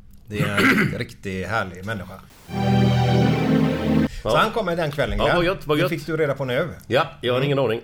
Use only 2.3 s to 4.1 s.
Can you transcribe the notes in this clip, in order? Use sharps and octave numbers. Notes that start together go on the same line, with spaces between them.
E2 B2 G3 G5
F#5
E2 D#3 A3 C4